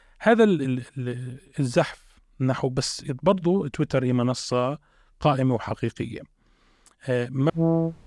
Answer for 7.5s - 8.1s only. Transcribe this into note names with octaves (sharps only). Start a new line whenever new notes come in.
E3